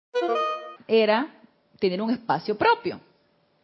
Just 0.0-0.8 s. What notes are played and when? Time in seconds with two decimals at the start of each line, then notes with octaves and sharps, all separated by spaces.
0.15 B4
0.22 F4
0.28 A#3
0.35 D#5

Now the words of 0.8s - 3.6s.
era tener un espacio propio.